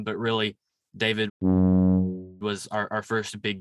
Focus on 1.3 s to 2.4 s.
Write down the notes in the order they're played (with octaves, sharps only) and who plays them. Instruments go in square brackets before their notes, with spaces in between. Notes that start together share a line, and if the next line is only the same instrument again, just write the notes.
[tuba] F#2